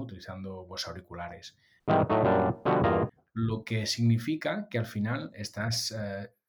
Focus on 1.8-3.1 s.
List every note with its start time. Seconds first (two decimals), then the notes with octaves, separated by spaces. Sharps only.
1.88 G#2 C3 D#3 E3 G3
2.10 A2 F#3 A3 D#4
2.24 F#2 A#2 G3 D4
2.65 B2 D3 F3 G3 B3 F#4
2.84 E2 G2 A#3 F4 D#5 A#5